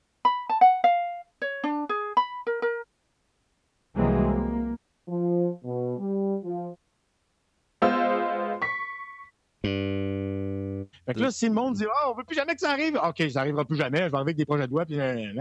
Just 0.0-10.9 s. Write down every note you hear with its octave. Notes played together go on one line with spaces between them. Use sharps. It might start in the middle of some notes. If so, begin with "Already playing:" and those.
B5
A5
F#5
F5
C#5
D4
G#4
B5
A#4
A#4
C2 E3 F#3 G#3 A#3 C4
A#3
F3
B2
G3
F3
G#3 B3 F4 C5 E6
C#6 B6
G2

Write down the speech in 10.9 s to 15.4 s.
Fait que là, si le monde dit, oh, on veut plus jamais que ça arrive, OK, ça n'arrivera plus jamais, je vais arriver avec des projets de loi, puis,